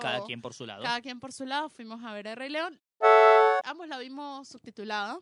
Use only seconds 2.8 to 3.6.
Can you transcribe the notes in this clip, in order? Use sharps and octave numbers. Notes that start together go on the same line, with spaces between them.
A4 C#5 E5 F#5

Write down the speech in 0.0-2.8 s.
Cada quien por su lado. Cada quien por su lado, fuimos a ver El Rey León.